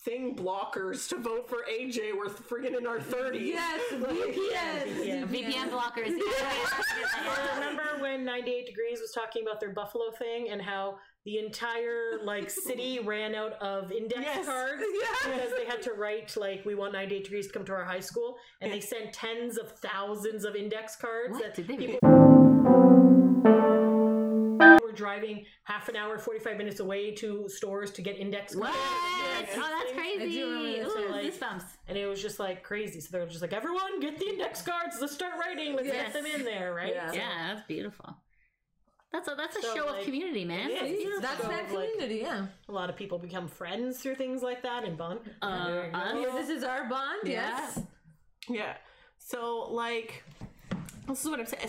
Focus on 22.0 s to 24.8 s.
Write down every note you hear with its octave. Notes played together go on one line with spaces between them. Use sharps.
D#2 A2 E3 C4 D4
F#3 B3 C4
A3 A4 D5
E4 D#5 G5 G6 A6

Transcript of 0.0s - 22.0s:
thing blockers to vote for AJ. We're friggin' in our thirties. Yes. VPN. Yeah. VPN blockers. Well, remember when 98 Degrees was talking about their Buffalo thing and how the entire like city ran out of index Yes. cards because they had to write like we want 98 degrees to come to our high school and they sent tens of thousands of index cards What? that people really?